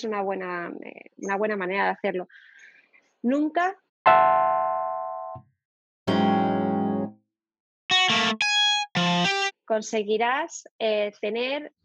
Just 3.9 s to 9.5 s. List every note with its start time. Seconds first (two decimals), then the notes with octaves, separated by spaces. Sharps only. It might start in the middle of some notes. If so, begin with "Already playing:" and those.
4.06 E5 F#5 A5 C6
6.07 E2 G#2 F#3 G#3 C#4 G5
7.91 F#4
8.10 A3 A#3
8.42 G#5
8.96 F3
9.25 G4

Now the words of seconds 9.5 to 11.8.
conseguirás eh, tener